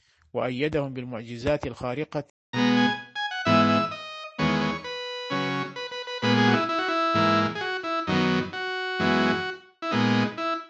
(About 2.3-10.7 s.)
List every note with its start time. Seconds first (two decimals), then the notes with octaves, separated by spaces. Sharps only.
2.53 B2 G#3 B3 A#5
2.77 G#5
3.16 G#5
3.31 F#5
3.45 G#2 E3 B3 E5
3.69 E5
3.91 D#5
4.39 E2 D#3 G#3 B3 C#5
4.61 C#5
4.84 B4
5.30 C#3 F#3 C#4
5.76 B4
5.91 B4
6.07 B4
6.22 A#2 G#3 B3 B4
6.37 G#4
6.48 F#4
6.53 E4
6.69 E4
6.78 F#4
6.88 E4
7.14 G#2 E3 A#3
7.55 G#4
7.61 F#4
7.84 E4
8.07 F#2 D#3 F#3 B3 D#4
8.53 F#4
8.99 F#2 E3 G#3 B3
9.82 E4
9.91 A#2 G#3 B3 D#4
10.38 E4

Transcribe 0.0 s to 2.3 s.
وأيدهم بالمعجزات الخارقة